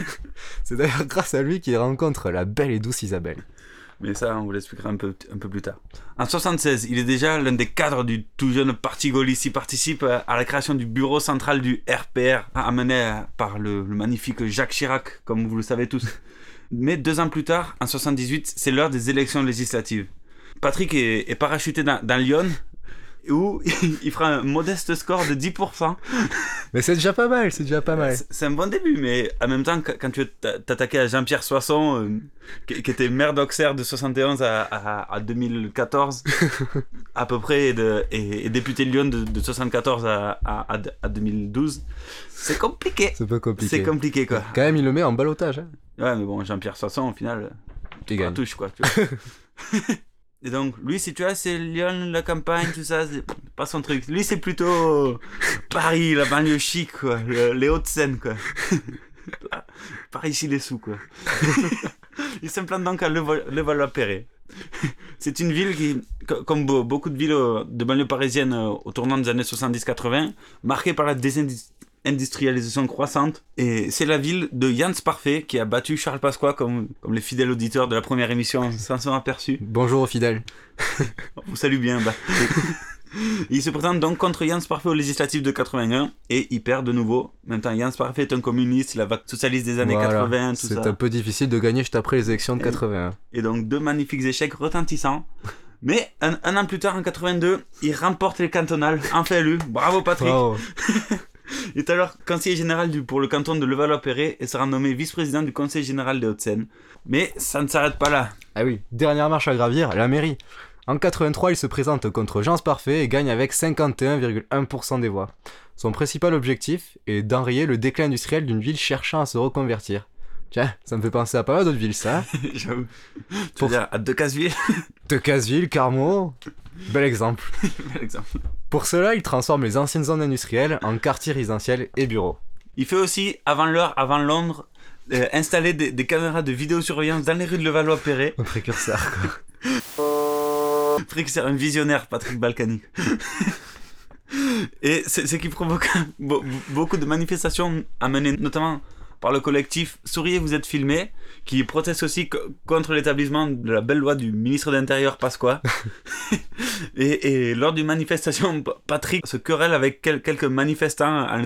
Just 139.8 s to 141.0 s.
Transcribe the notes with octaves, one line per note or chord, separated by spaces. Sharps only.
D3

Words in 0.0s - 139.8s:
C'est d'ailleurs grâce à lui qu'il rencontre la belle et douce Isabelle. Mais ça, on vous l'expliquera un peu, un peu plus tard. En 76, il est déjà l'un des cadres du tout jeune parti gaulliste. Il participe à la création du bureau central du RPR, amené par le, le magnifique Jacques Chirac, comme vous le savez tous. Mais deux ans plus tard, en 78, c'est l'heure des élections législatives. Patrick est, parachuté dans, Lyon où il fera un modeste score de 10%. Mais c'est déjà pas mal, c'est déjà pas mal. C'est un bon début, mais en même temps, quand tu t'attaquais à Jean-Pierre Soisson, euh, qui, était maire d'Auxerre de 71 à, 2014, à peu près, et, député de Lyon de, de 74 à, 2012, c'est compliqué. C'est pas compliqué. C'est compliqué, quoi. Quand même, il le met en balotage. Hein. Ouais, mais bon, Jean-Pierre Soisson, au final, tu touche, quoi. Tu vois. Et donc, lui, si tu vois, c'est Lyon, la campagne, tout ça, c'est pas son truc. Lui, c'est plutôt Paris, la banlieue chic, quoi. les Hauts-de-Seine, quoi. Paris, ici, les sous, quoi. Il s'implante donc à Levallois-Perret. C'est une ville qui, comme beaucoup de villes de banlieue parisienne au tournant des années 70-80, marquée par la désindustrialisation industrialisation croissante. Et c'est la ville de Jans Parfait qui a battu Charles Pasqua comme, comme les fidèles auditeurs de la première émission s'en sont aperçus. Bonjour aux fidèles. On vous salue bien. Bah. il se présente donc contre Jans Parfait aux législatives de 81 et il perd de nouveau. Maintenant, Jans Parfait est un communiste, la vague socialiste des années 80, tout C'est un peu difficile de gagner juste après les élections de 81. Et donc, deux magnifiques échecs retentissants. Mais un, an plus tard, en 82, il remporte les cantonales, enfin élu. Bravo Patrick. Il est alors conseiller général du, pour le canton de Levallois-Perret et sera nommé vice-président du conseil général des Hauts-de-Seine. Mais ça ne s'arrête pas là. Ah oui, dernière marche à gravir, la mairie. En 83, il se présente contre Jean Parfait et gagne avec 51,1% des voix. Son principal objectif est d'enrayer le déclin industriel d'une ville cherchant à se reconvertir. Tiens, ça me fait penser à pas mal d'autres villes, ça. J'avoue. Tu veux dire à Decazeville Decazeville, Carmo. Bel exemple. Bel exemple. Pour cela, il transforme les anciennes zones industrielles en quartiers résidentiels et bureaux. Il fait aussi, avant l'heure, avant Londres, euh, installer des, des caméras de vidéosurveillance dans les rues de Levallois-Perret. Un précurseur, quoi.